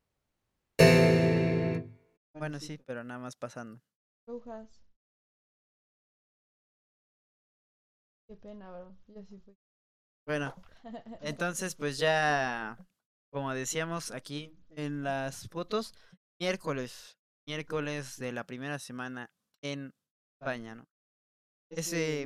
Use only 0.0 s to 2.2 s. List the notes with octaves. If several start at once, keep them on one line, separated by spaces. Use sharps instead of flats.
A1 F2 C3 E3 B3 A5